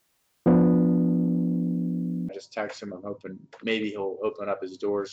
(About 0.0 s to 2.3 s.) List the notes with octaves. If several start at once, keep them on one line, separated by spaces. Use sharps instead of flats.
F3 B3 D4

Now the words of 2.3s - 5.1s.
just text him. I'm hoping maybe he'll open up his doors